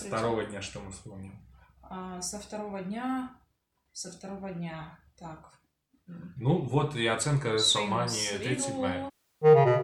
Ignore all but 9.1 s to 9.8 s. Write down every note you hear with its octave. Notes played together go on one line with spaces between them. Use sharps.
D#3
C#3
B2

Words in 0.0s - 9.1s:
с второго дня что мы вспомним? А, со второго дня, со второго дня, так, ну вот и оценка WrestleMania 37.